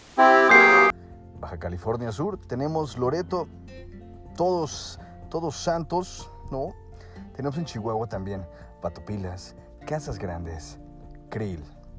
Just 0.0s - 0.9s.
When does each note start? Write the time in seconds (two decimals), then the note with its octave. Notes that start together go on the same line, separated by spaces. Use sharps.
0.18 C4 E4 G4
0.49 B1 F#3 A#3 G4 G#4 D#6 G6 C7